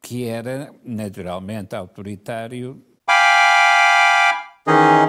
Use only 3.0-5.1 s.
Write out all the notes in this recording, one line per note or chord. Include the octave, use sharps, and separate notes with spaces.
F5 G5 G#5 B5 D6
D#3 E3 C#4 D#4 G#4 D#5